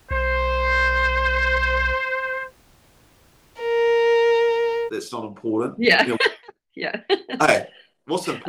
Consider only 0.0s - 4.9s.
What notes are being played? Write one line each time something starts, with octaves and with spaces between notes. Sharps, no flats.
B1 C5
A#4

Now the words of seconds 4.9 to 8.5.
that's not important. Yeah. You know, yeah. hey, what's important?